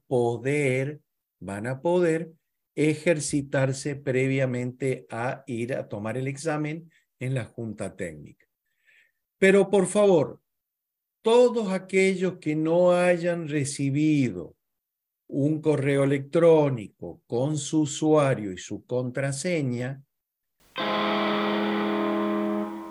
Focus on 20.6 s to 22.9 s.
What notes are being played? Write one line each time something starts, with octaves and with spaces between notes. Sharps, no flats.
G#3 E4 C5